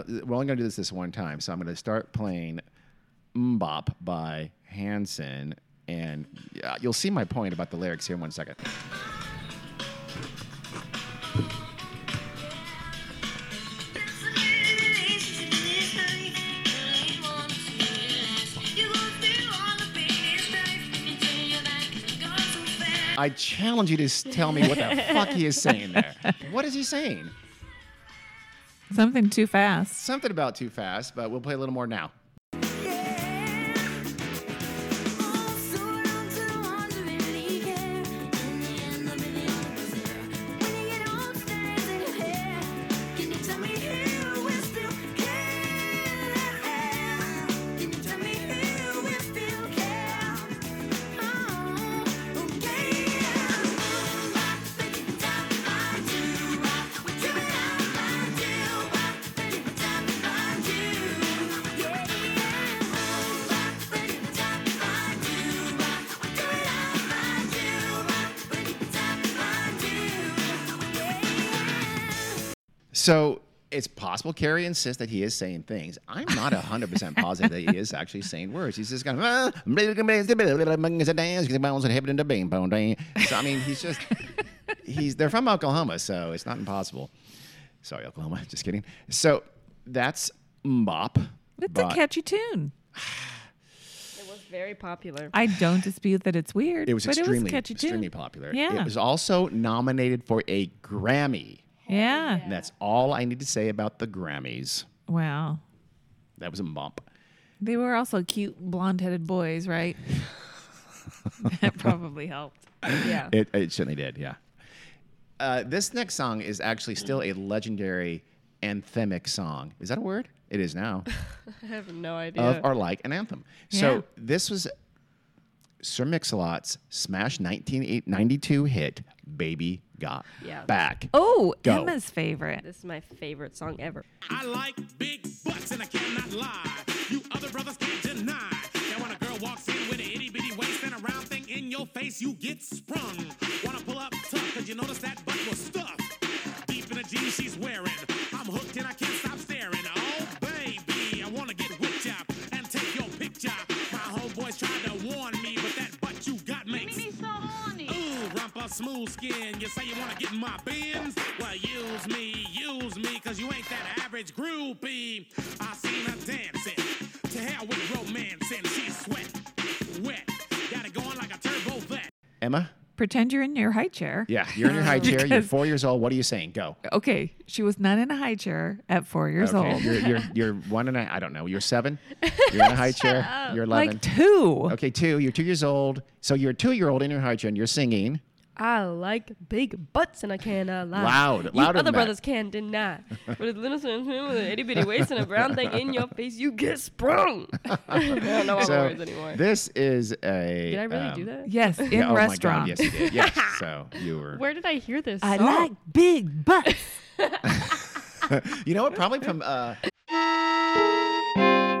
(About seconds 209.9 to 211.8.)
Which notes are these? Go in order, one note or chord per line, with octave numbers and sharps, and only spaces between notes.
E4 A#5
G#4 A4
G3 C4 F4